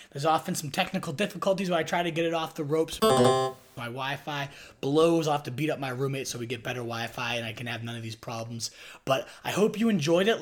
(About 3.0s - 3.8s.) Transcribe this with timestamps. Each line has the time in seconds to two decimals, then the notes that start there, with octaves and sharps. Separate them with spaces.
3.02 A3
3.10 C3
3.17 B2
3.25 C3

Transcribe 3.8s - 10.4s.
My Wi-Fi blows. I'll have to beat up my roommate so we get better Wi-Fi and I can have none of these problems. But I hope you enjoyed it.